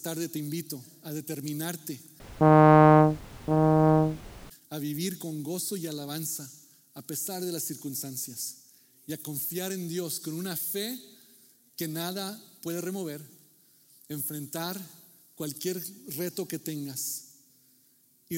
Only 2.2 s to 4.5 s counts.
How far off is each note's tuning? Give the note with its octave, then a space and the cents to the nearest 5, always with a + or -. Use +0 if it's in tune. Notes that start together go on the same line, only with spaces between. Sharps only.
D#3 -20
D#3 +5